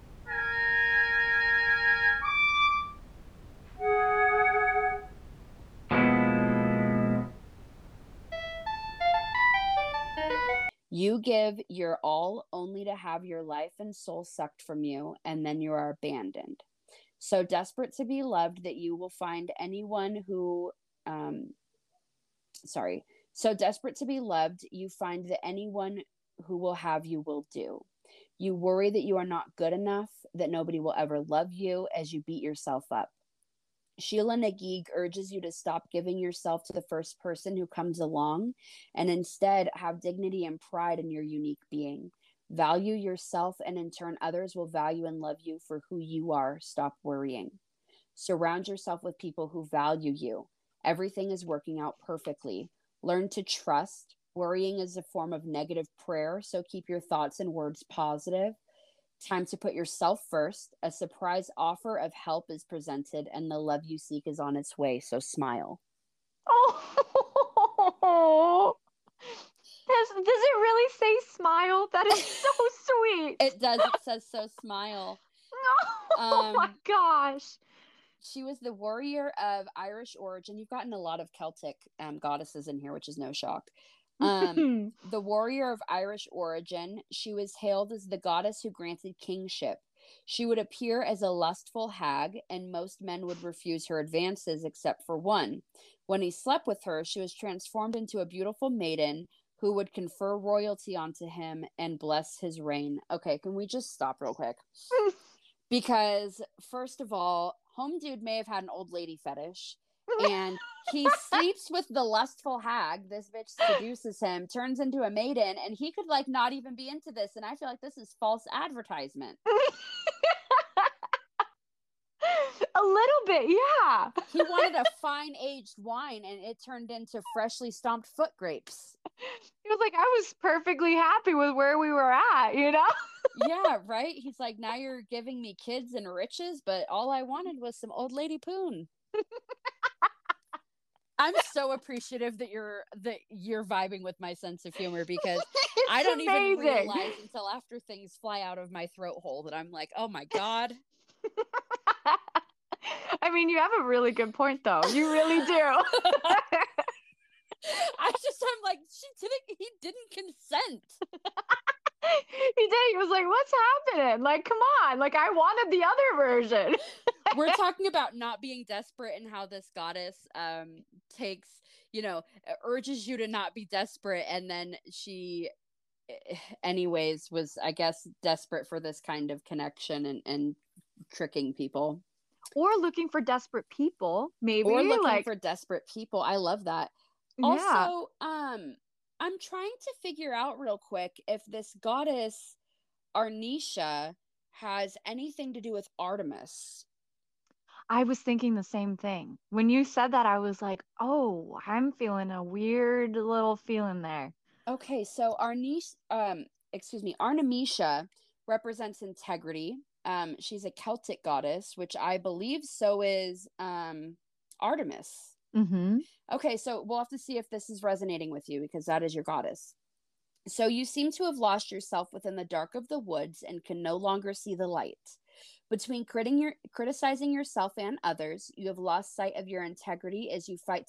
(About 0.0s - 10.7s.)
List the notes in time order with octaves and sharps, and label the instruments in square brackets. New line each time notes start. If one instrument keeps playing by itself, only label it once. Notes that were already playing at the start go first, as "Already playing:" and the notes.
[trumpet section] A#4 G#5
D6
[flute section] G#4 F#5
[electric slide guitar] B2 F3 G#3 A#3 B3 E4
[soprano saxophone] E5
A5
F5
A5
B5
G5
D5
A5
D#4
B4
F#5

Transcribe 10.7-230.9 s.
You give your all only to have your life and soul sucked from you, and then you are abandoned. So desperate to be loved that you will find anyone who, um, sorry, so desperate to be loved, you find that anyone who will have you will do. You worry that you are not good enough, that nobody will ever love you as you beat yourself up. Sheela na Gig urges you to stop giving yourself to the first person who comes along and instead have dignity and pride in your unique being. Value yourself, and in turn, others will value and love you for who you are. Stop worrying. Surround yourself with people who value you. Everything is working out perfectly. Learn to trust. Worrying is a form of negative prayer, so keep your thoughts and words positive. Time to put yourself first. A surprise offer of help is presented, and the love you seek is on its way, so smile. Oh, does, does it really say smile? That is so sweet. It does. It says so smile. oh my Um, gosh. She was the warrior of Irish origin. You've gotten a lot of Celtic um, goddesses in here, which is no shock. Um, the warrior of Irish origin, she was hailed as the goddess who granted kingship. She would appear as a lustful hag, and most men would refuse her advances except for one. When he slept with her, she was transformed into a beautiful maiden who would confer royalty onto him and bless his reign. Okay, can we just stop real quick? because, first of all, Home Dude may have had an old lady fetish and he sleeps with the lustful hag. This bitch seduces him, turns into a maiden, and he could like not even be into this. And I feel like this is false advertisement. a little bit, yeah. He wanted a fine aged wine, and it turned into freshly stomped foot grapes. He was like, I was perfectly happy with where we were at, you know? Yeah, right. He's like, now you're giving me kids and riches, but all I wanted was some old lady poon. I'm so appreciative that you're that you're vibing with my sense of humor because I don't amazing. even realize until after things fly out of my throat hole that I'm like, oh my god. I mean, you have a really good point, though. You really do. I just, I'm like, she didn't, he didn't consent. he did. He was like, what's happening? Like, come on. Like, I wanted the other version. We're talking about not being desperate and how this goddess um takes, you know, urges you to not be desperate. And then she, eh, anyways, was, I guess, desperate for this kind of connection and, and tricking people or looking for desperate people maybe or looking like... for desperate people i love that also yeah. um i'm trying to figure out real quick if this goddess arnisha has anything to do with artemis. I was thinking the same thing. When you said that i was like oh i'm feeling a weird little feeling there. Okay so arnisha um excuse me Arnemetia represents integrity. Um, she's a Celtic goddess, which I believe so is um, Artemis. Mm-hmm. Okay, so we'll have to see if this is resonating with you because that is your goddess. So you seem to have lost yourself within the dark of the woods and can no longer see the light. Between your, criticizing yourself and others, you have lost sight of your integrity as you fight